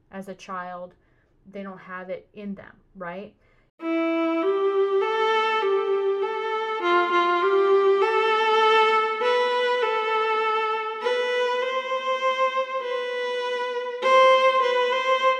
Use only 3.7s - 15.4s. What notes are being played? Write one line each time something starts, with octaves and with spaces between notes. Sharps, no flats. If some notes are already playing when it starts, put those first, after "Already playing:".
E4
G4
A4
G4
A4
F4
F4
G4
A4
B4
A4
B4
C5
B4
C5
B4
C5